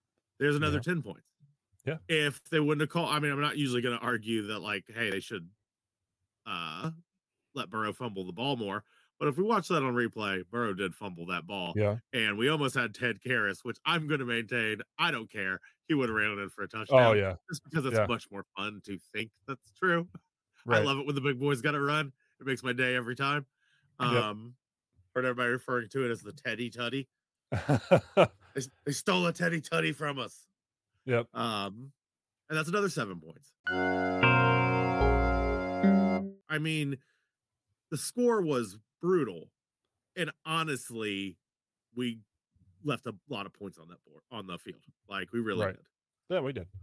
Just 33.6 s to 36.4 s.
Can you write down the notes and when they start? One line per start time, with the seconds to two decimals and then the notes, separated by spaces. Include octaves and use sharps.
33.67 F#2 F#3 F5 F#6
34.23 B2 A#4 C5
35.00 A#1 G#4
35.83 G3